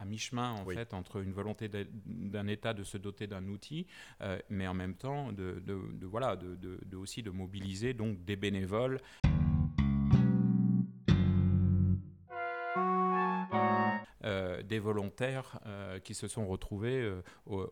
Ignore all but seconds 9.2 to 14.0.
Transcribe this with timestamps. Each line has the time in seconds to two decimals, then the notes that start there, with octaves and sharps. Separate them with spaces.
9.24 F#1 D#2
9.78 C#2
10.12 B2 F#3 G#3 C#4
11.08 F#1 F#2 D3 F3
12.31 F4 B4 F5
12.76 F#3 F#4
13.11 A#3 G#5 A5
13.52 A2 G#3 C4 F#4 C#5 D5 F#5 A#5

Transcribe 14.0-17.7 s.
des volontaires qui se sont retrouvés au,